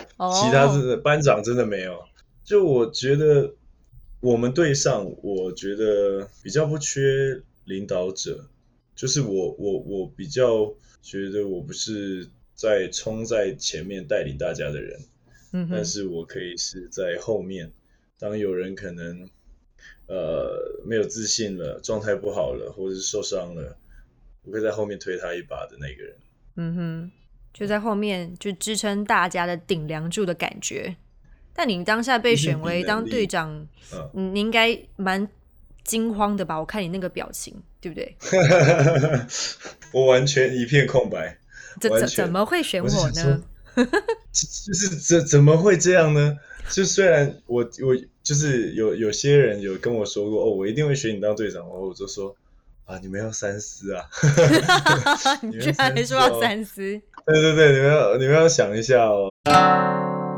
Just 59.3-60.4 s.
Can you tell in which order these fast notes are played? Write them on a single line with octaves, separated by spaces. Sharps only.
D3 C4 F#3